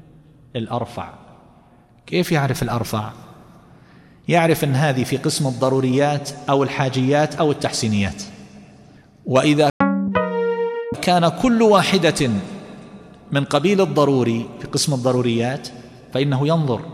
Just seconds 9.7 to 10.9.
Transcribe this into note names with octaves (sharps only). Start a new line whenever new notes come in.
G3 C#4
F#3 A#4 B4 D#5